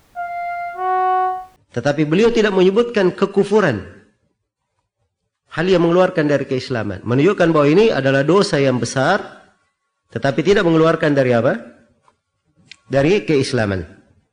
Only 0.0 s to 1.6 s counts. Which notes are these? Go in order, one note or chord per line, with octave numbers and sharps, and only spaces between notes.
F5
F#4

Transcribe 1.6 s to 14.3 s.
tetapi beliau tidak menyebutkan kekufuran. Hal yang mengeluarkan dari keislaman. Menunjukkan bahwa ini adalah dosa yang besar, tetapi tidak mengeluarkan dari apa? Dari keislaman.